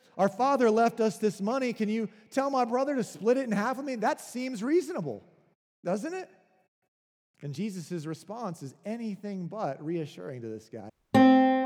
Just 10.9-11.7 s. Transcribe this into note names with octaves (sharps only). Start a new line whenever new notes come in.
C4